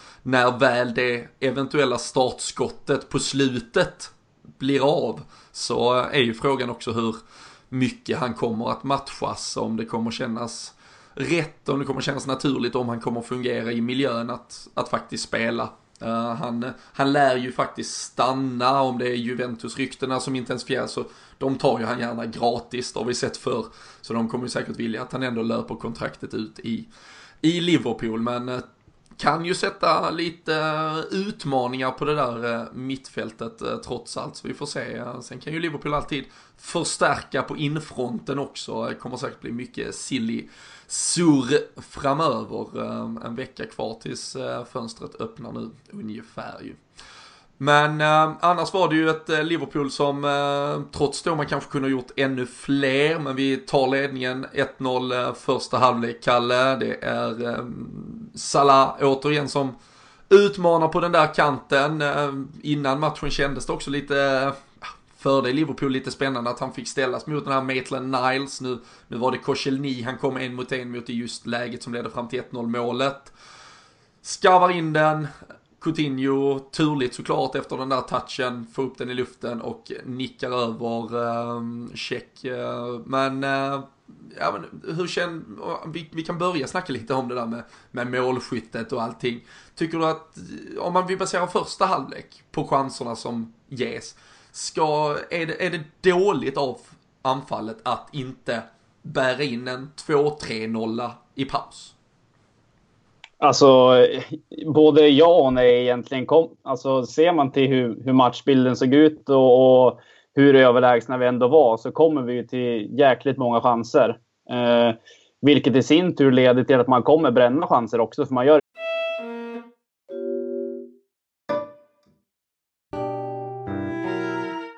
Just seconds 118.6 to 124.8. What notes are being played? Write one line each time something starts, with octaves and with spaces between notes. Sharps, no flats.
E5
A#3
B3 F4 G4 C#5
D4 B4
B2 D4 G4
G2 E4 A#4 G5
F#3 A#4